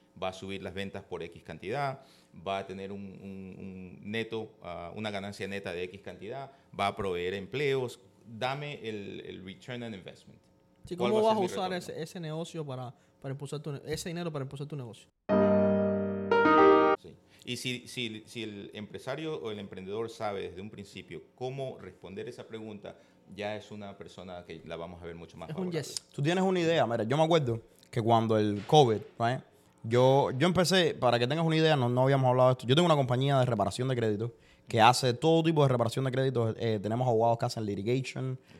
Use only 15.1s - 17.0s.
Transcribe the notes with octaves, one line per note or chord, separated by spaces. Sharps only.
G2 G3 A#3 D#5
A#4
D#4
G4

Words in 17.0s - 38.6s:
Sí. Y si, si, si el empresario o el emprendedor sabe desde un principio cómo responder esa pregunta, ya es una persona que la vamos a ver mucho más Es un yes. Tú tienes una idea, mira, yo me acuerdo que cuando el COVID, right, yo, yo empecé, para que tengas una idea, no, no habíamos hablado de esto, yo tengo una compañía de reparación de créditos que hace todo tipo de reparación de créditos. Eh, tenemos abogados que hacen litigation,